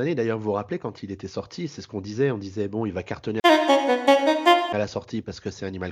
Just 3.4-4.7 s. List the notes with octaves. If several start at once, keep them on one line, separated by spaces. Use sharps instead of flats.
F4
D#4
C#4
B3
C#4
D#4
F4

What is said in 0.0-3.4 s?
d'année. D'ailleurs, vous vous rappelez quand il était sorti, c'est ce qu'on disait. On disait bon, il va cartonner